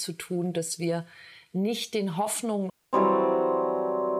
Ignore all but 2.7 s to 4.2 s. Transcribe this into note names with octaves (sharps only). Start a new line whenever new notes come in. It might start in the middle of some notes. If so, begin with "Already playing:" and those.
E3 F#3 G3 C4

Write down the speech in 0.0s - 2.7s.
zu tun, dass wir nicht den Hoffnungen